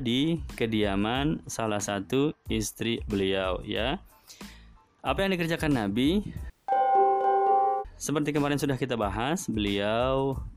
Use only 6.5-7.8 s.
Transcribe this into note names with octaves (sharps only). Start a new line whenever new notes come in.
C5 G5
G4
C5 G5
G#4